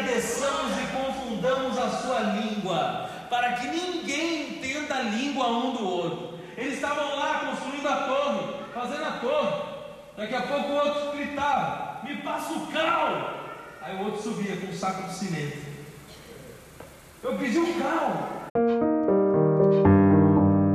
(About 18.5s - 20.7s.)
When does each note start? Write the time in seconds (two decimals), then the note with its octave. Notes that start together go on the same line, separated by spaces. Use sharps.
18.55 A#3
18.81 D#4
19.08 G3
19.34 D#3
19.60 G3
19.85 G2
20.10 D#3
20.37 G2